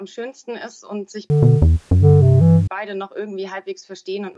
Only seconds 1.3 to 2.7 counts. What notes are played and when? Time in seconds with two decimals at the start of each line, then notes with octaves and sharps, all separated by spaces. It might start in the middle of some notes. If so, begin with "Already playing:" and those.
Already playing: D3
1.42 B2
1.62 E2
1.91 F#2
2.01 G2 D3
2.22 C3
2.41 E3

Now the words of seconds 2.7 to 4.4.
beide noch irgendwie halbwegs verstehen und